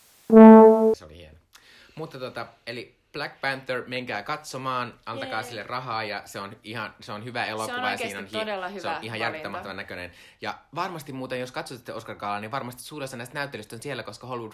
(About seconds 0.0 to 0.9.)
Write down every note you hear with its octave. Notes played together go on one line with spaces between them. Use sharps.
A3